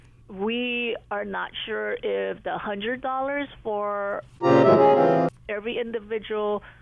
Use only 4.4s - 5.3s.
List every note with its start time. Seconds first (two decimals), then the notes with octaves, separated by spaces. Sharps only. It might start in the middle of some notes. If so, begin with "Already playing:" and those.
4.43 A#2 C#3 C4 F4 G4 A#5
4.64 A2 D#3 F#3 G#3 E5
4.77 C#4 G#4
4.95 E3 C4 F4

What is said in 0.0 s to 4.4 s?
We are not sure if the $100 for